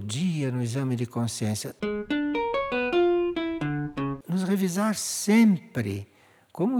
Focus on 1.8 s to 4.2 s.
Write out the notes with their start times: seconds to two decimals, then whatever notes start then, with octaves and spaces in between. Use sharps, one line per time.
1.82 G#3
2.10 D4
2.35 A#4
2.54 C#5
2.72 B3
2.93 F4
3.36 E4
3.61 D3
3.97 C#3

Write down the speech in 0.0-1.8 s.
dia no exame de consciência,